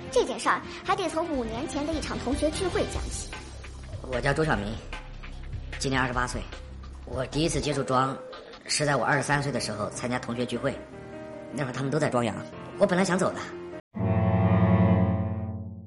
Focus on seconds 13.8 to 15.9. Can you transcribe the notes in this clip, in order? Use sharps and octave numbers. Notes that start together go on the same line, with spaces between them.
F#2 A2 F3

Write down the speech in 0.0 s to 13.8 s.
这件事儿还得从五年前的一场同学聚会讲起。我叫周小明，今年二十八岁。我第一次接触装，是在我二十三岁的时候参加同学聚会，那会儿他们都在装洋。我本来想走的，